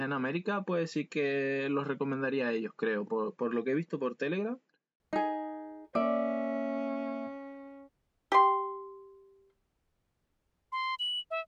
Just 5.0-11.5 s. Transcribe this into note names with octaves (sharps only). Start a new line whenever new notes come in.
D#4 G#4
A#3 C#4 D5 E5
G4 C6
C6
F#7
E5